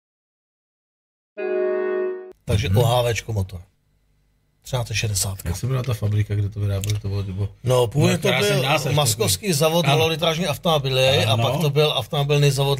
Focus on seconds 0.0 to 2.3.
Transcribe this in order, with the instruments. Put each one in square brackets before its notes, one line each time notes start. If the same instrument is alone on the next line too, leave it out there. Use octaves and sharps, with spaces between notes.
[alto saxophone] G#3 [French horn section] A#3 D#4 F#4